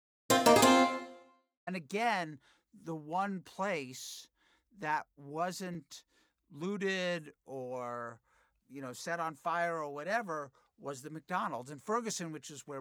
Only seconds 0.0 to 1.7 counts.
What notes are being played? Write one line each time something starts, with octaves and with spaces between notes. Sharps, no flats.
C4 F4
A#3 D#4
G#4
C4 F4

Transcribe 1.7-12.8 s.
And again, the one place that wasn't looted or you know set on fire or whatever was the McDonald's in Ferguson, which is where